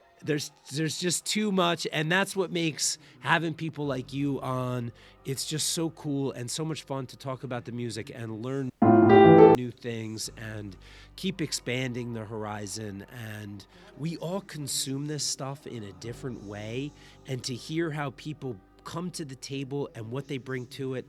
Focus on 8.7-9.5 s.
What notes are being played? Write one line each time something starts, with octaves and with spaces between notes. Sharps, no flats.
A2 F4
A2
G4
E3
A4